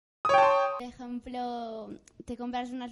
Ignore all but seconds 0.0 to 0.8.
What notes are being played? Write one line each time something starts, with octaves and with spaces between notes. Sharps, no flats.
C#5 G5 A5 C6 D#6